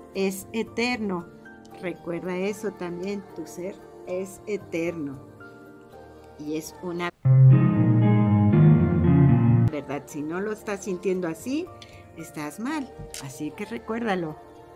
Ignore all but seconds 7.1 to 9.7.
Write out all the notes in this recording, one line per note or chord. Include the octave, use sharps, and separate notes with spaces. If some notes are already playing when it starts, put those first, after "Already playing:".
C3
F3 G#3 D#4
A#2
G#3 D#4 G#4
G#2
D#3 A#3 F4
F2
C#3 F3
A#2